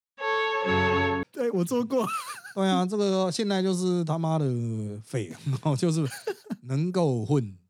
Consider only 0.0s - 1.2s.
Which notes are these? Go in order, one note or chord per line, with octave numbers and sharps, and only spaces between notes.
A4 C#5
F#2 C#3 F#3 A4 C#5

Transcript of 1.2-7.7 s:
对我做过。对啊，这个现在就是他妈的废，就是能够混。